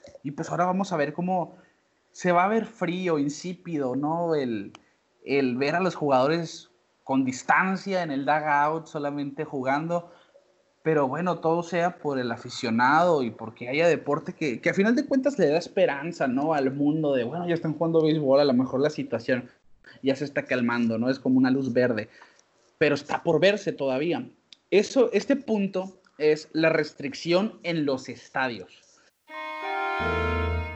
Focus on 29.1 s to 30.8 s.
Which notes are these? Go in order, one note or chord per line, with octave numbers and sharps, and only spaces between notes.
D#4 C6 A#6
F4 G4 F#5 G5
E2 A3 A4 A#4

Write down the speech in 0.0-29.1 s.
Y pues ahora vamos a ver cómo se va a ver frío, insípido, ¿no? El, el ver a los jugadores con distancia en el dugout, solamente jugando pero bueno, todo sea por el aficionado y porque haya deporte que, que a final de cuentas le da esperanza, ¿no? Al mundo de, bueno, ya están jugando béisbol, a lo mejor la situación ya se está calmando, ¿no? Es como una luz verde, pero está por verse todavía. Eso, este punto es la restricción en los estadios.